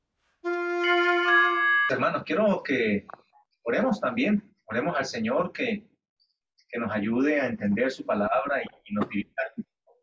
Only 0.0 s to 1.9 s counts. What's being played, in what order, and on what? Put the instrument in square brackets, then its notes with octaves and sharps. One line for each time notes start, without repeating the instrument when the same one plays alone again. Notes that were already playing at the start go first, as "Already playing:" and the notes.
[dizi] F4
[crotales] C7 C#7 F#7
D6 G#6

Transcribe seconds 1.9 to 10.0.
hermanos, quiero que oremos también, oremos al Señor que, que nos ayude a entender su palabra y, nos dirija